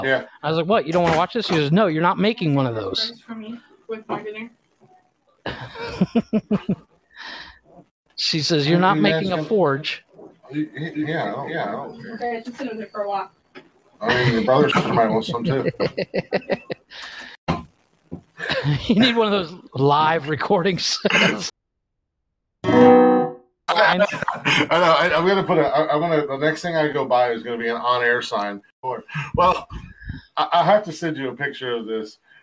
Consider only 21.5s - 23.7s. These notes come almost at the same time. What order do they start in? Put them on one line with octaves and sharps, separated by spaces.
F#3 D#4 B3 C4 D#3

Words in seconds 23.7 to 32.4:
I know. I, I'm gonna put a. I, I'm gonna. The next thing I go buy is gonna be an on-air sign. Or, well, I, I have to send you a picture of this.